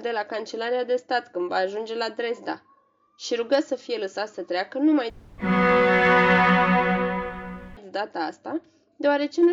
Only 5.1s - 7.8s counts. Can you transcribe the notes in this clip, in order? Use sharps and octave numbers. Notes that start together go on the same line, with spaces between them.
F#3 B3